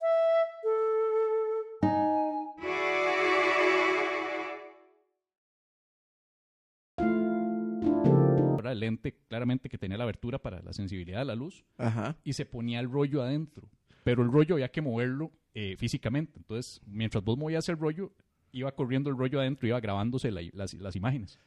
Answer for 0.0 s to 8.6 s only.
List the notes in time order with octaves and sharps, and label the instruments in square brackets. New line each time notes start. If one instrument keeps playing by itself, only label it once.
[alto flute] E5
A4
[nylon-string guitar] D#4 [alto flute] G#5
[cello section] E4 F#4 G#4 D5
[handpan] A3 E4 F4 F5
D4 E4 F4
C#3 F3 A#3 C4 G4 A4
D#4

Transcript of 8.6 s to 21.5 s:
Era el lente claramente que tenía la abertura para la sensibilidad de la luz. Ajá. y se ponía el rollo adentro. Pero el rollo había que moverlo eh, físicamente. Entonces, mientras vos movías el rollo, iba corriendo el rollo adentro, iba grabándose la- las, las imágenes.